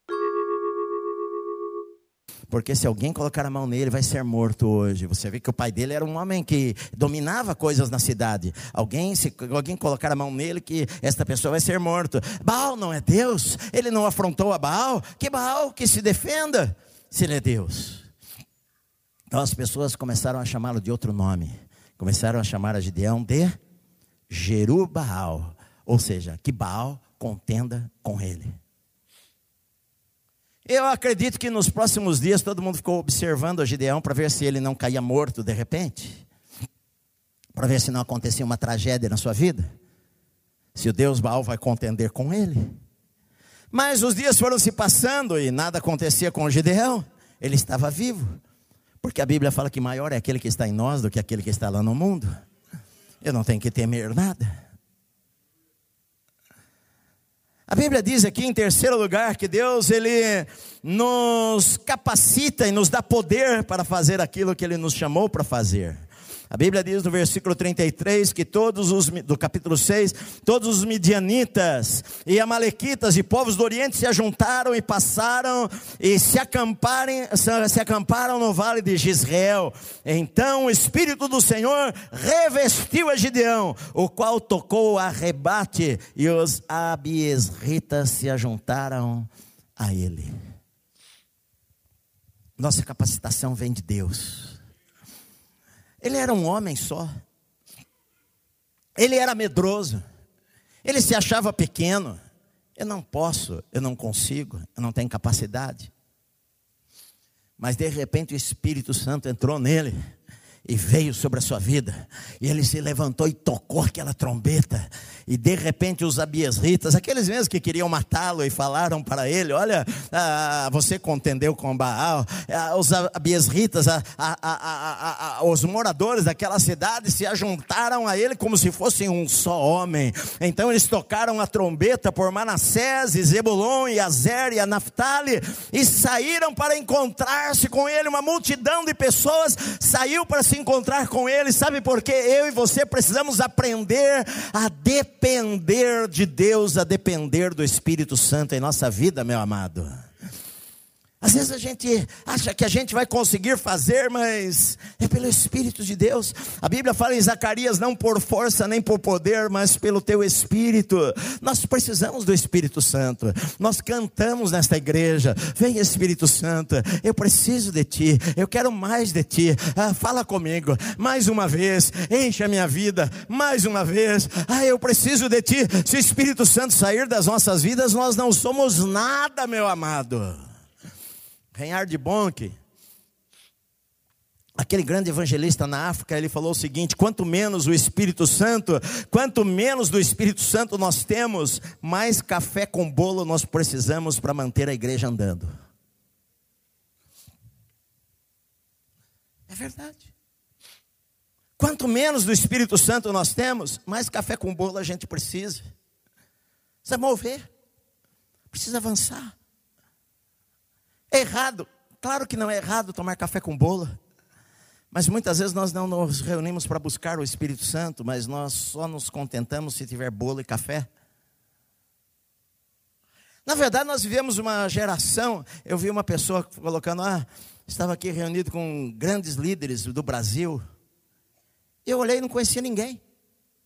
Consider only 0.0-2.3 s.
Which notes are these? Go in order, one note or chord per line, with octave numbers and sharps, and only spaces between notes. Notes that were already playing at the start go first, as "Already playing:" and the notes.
F4 G#4 C#6 D6